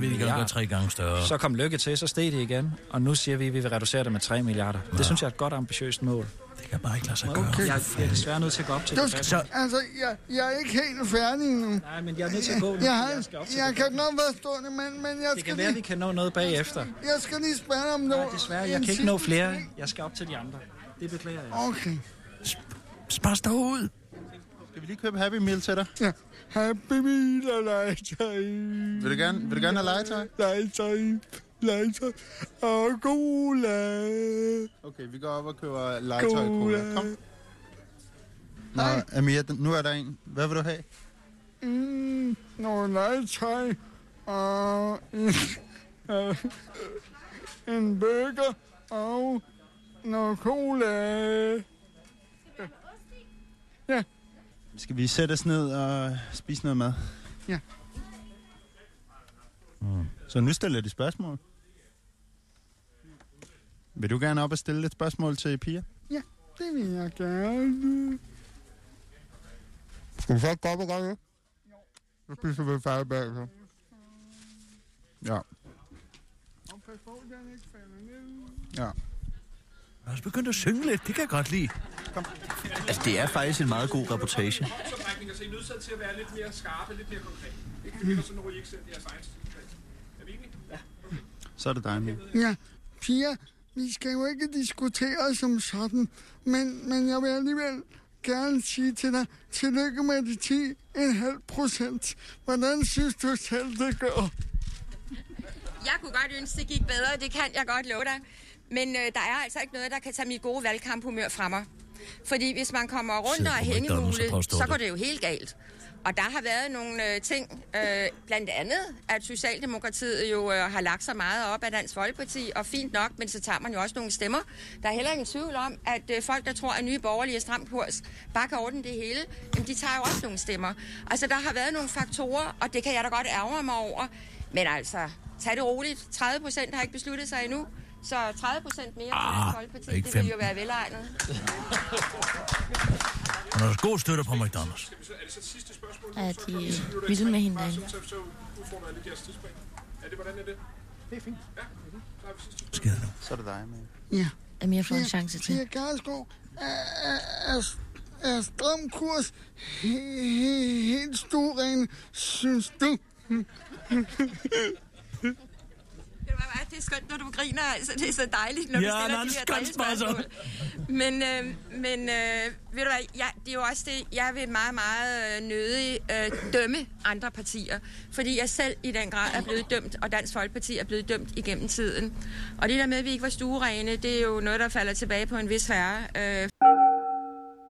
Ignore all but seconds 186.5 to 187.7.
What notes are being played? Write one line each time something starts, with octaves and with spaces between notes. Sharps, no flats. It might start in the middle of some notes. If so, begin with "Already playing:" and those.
C#4 A#4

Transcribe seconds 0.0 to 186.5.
vil en vi gøre milliard. tre gange større. Så kom Lykke til, så steg det igen, og nu siger vi, at vi vil reducere det med 3 milliarder. Det synes jeg er et godt ambitiøst mål. Det kan bare ikke lade sig gøre. Okay. Jeg, jeg er desværre nødt til at gå op til Du det. skal, Så- altså, jeg, jeg er ikke helt færdig nu. Nej, men jeg er nødt til at gå nu. Jeg, har, jeg skal op til jeg det. kan godt være stående, men, men jeg Det skal kan være, at vi lige, kan nå noget bagefter. jeg skal lige spørge om noget. Nej, desværre, jeg kan ikke nå flere. Jeg skal op til de andre. Det beklager jeg. Okay. Spas dig ud. Skal vi lige købe Happy Meal til dig? Ja. Happy Meal og legetøj. Vil du gerne, vil du gerne have legetøj? Legetøj. Legetøj. Og cola. Okay, vi går op og køber legetøj og cola. Kom. Nå. Amir, nu er der en. Hvad vil du have? Mm, noget legetøj. Og en, en burger. Og noget cola. Skal vi sætte os ned og spise noget mad? Ja. Mm. Så nu stiller jeg de spørgsmål. Vil du gerne op og stille et spørgsmål til Pia? Ja, det vil jeg gerne. Skal vi så gå op og gøre det? Så spiser vi færdig bagefter. Ja, Og pas på, den ikke falder ned. ja. Jeg har også begyndt at synge lidt. Det kan jeg godt lide. Altså, det er faktisk en meget god reportage. så I er nødt til at være lidt mere skarpe, lidt mere konkret. Ikke sådan, at I ikke selv jeres egen. Er vi enige? Ja. Så er det dig, Amir. Ja, Pia, vi skal jo ikke diskutere som sådan, men, men jeg vil alligevel gerne sige til dig, tillykke med de 10,5 procent. Hvordan synes du selv, det går? Jeg kunne godt ønske, det gik bedre, det kan jeg godt love dig. Men øh, der er altså ikke noget, der kan tage mit gode valgkamphumør fra mig. Fordi hvis man kommer rundt Sidder og er hængemule, så går det jo helt galt. Og der har været nogle øh, ting, øh, blandt andet, at Socialdemokratiet jo øh, har lagt sig meget op af Dansk Folkeparti, og fint nok, men så tager man jo også nogle stemmer. Der er heller ingen tvivl om, at øh, folk, der tror, at nye borgerlige er stram kurs, bare kan ordne det hele, jamen, de tager jo også nogle stemmer. Altså, der har været nogle faktorer, og det kan jeg da godt ærge mig over. Men altså, tag det roligt. 30 procent har ikke besluttet sig endnu. Så 30 procent mere til Ah, Dansk Folkeparti, det vil jo 15. være velegnet. Der er god støtte på McDonald's. Er det så sidste spørgsmål? Er de vilde med hinanden? Jeg. Er det, hvordan er det? Det er fint. Ja, har sidste spørgsmål. Skider nu. Så er det dig, men. Ja. Amir får en chance til. Pia Karlsgaard, er, er, er, stram kurs he, he, helt stueren, synes du? Hvad, Det er skønt, når du griner. Altså, det er så dejligt, når Ja, du stiller de er her skønt, drillespørgsmål. Men, øh, men øh, ved du hvad, jeg, det er jo også det, jeg vil meget, meget øh, nødig øh, dømme andre partier. Fordi jeg selv i den grad er blevet dømt, og Dansk Folkeparti er blevet dømt igennem tiden. Og det der med, at vi ikke var stuerene, det er jo noget, der falder tilbage på en vis herre øh,